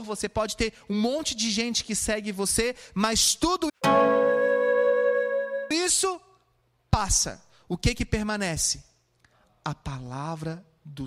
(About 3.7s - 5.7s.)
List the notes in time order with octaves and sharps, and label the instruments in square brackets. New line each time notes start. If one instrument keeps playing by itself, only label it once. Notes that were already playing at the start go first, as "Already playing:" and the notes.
[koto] A3 C#4 [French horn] B4 [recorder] C#5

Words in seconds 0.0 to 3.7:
você pode ter um monte de gente que segue você, mas tudo